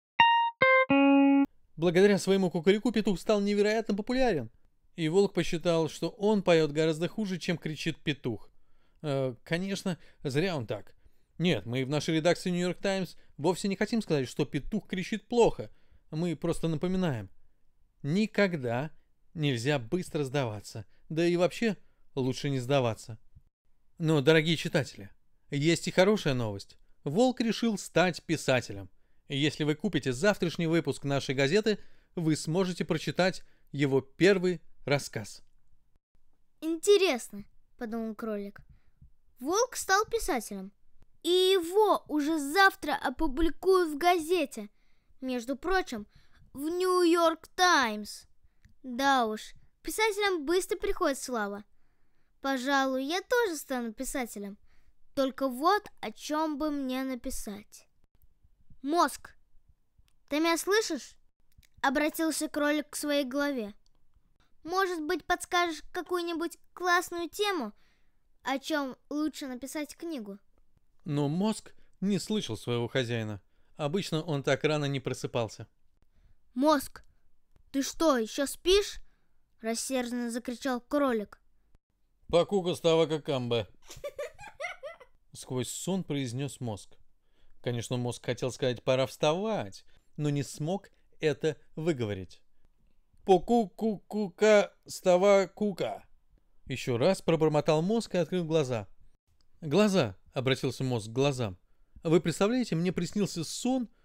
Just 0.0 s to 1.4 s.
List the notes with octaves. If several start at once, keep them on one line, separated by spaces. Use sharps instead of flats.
A#5
C5
C#4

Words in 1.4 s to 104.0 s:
Благодаря своему кукареку петух стал невероятно популярен. И Волк посчитал, что он поет гораздо хуже, чем кричит петух. Э, конечно, зря он так. Нет, мы в нашей редакции Нью-Йорк Таймс вовсе не хотим сказать, что петух кричит плохо. Мы просто напоминаем. Никогда нельзя быстро сдаваться. Да и вообще лучше не сдаваться. Но, дорогие читатели, есть и хорошая новость. Волк решил стать писателем. Если вы купите завтрашний выпуск нашей газеты, вы сможете прочитать его первый рассказ. «Интересно»,— подумал кролик. «Волк стал писателем, и его уже завтра опубликуют в газете. Между прочим, в Нью-Йорк Таймс. Да уж, писателям быстро приходит слава. Пожалуй, я тоже стану писателем. Только вот о чем бы мне написать. Мозг, ты меня слышишь? Обратился кролик к своей голове. Может быть, подскажешь какую-нибудь классную тему, о чем лучше написать книгу? Но мозг не слышал своего хозяина. Обычно он так рано не просыпался. Мозг, ты что, еще спишь? Рассерженно закричал кролик. Покука става какамбе. Сквозь сон произнес мозг. Конечно, мозг хотел сказать «пора вставать», но не смог это выговорить. «Поку-ку-ку-ка, става кука». Еще раз пробормотал мозг и открыл глаза. «Глаза»,— обратился мозг к глазам. «Вы представляете, мне приснился сон,